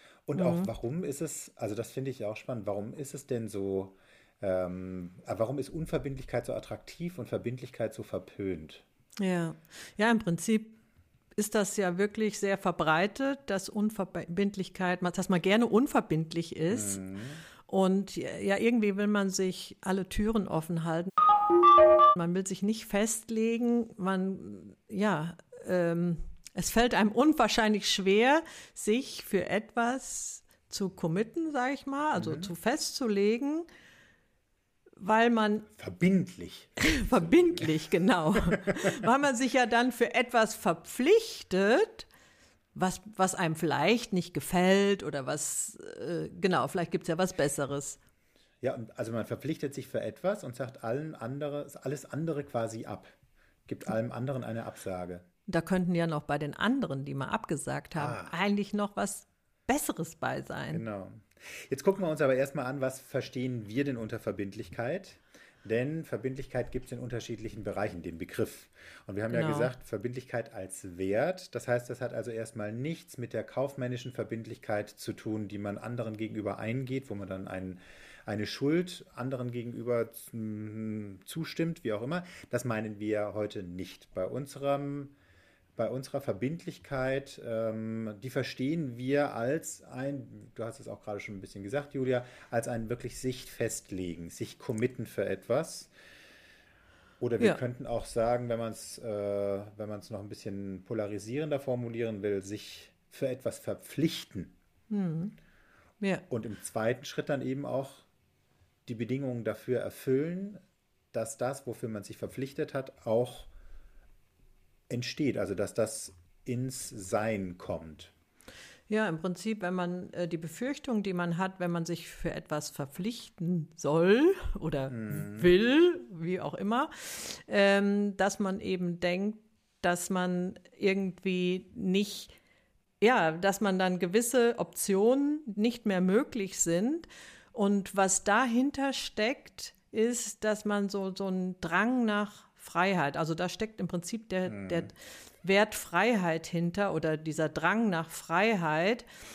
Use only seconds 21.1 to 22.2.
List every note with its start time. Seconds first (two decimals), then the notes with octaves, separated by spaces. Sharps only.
21.18 D#6
21.29 G#5
21.50 F4
21.63 D6
21.78 D#5
21.99 D6